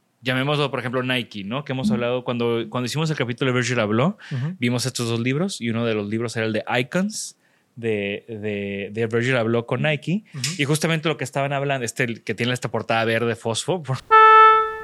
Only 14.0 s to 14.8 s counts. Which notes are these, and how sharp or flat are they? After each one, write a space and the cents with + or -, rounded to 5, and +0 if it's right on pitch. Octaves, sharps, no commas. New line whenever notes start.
A4 -5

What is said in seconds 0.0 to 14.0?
llamémoslo, por ejemplo, Nike, ¿no? Que hemos hablado cuando, cuando hicimos el capítulo de Virgil habló, Ujú. vimos estos dos libros y uno de los libros era el de Icons de, de, de Virgil habló con Nike y justamente lo que estaban hablando, este que tiene esta portada verde fosfo,